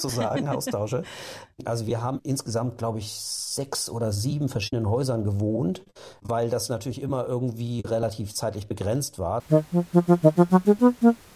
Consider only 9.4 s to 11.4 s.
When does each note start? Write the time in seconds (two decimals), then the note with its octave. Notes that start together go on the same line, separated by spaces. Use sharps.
9.50 D#3
9.72 F3
9.93 F3
10.08 F3
10.23 D#3
10.37 F3
10.51 F#3
10.66 G#3
10.80 B3
11.02 A#3